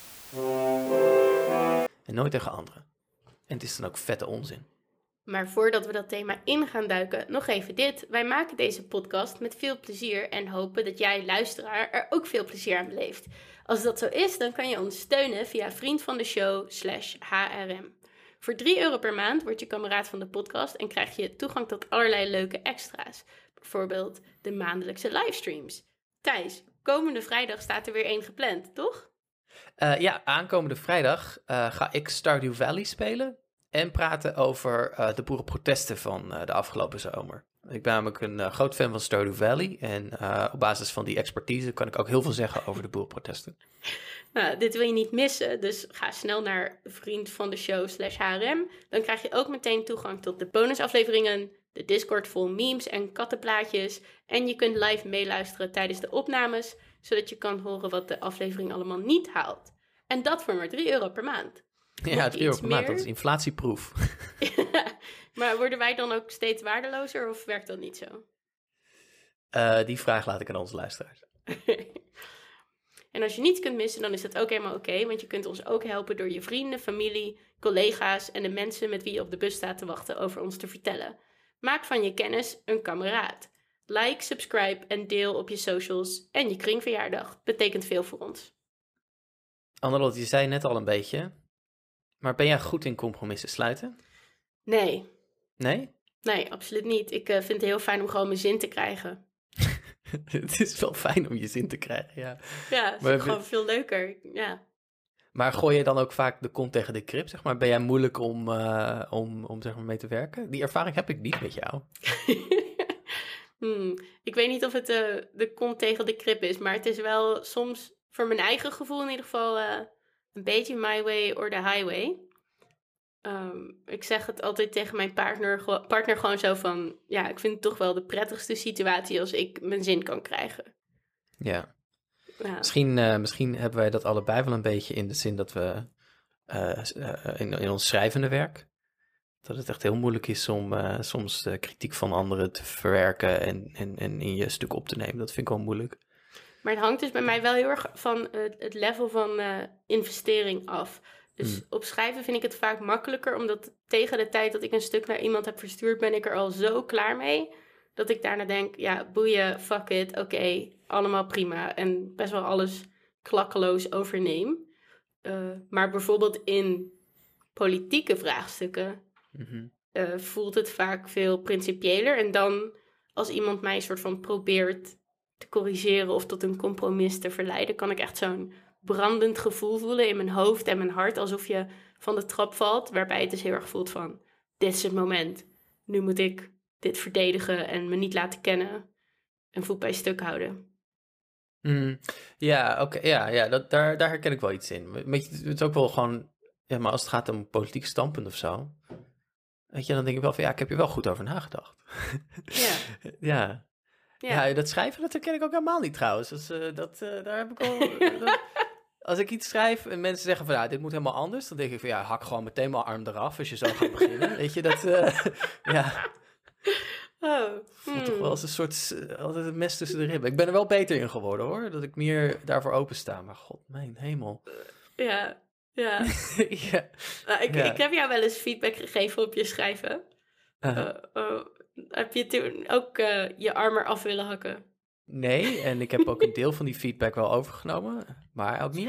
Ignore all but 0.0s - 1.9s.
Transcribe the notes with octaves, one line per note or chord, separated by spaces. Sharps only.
C3
D#3 E3 A3 G4 C5
E3 B3